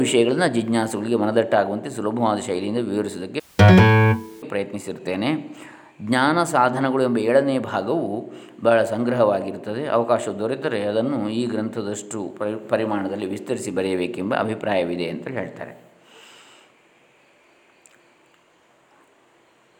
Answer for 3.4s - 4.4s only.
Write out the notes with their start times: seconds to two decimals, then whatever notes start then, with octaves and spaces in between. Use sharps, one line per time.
3.59 G#2
3.68 F#3
3.77 A2